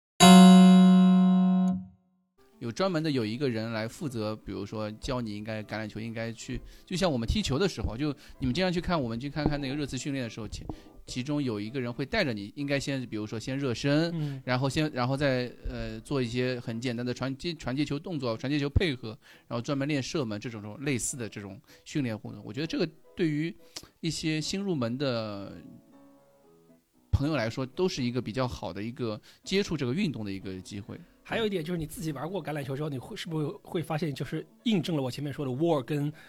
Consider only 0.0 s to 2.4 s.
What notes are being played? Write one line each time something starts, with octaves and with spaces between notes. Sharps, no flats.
F#3 F4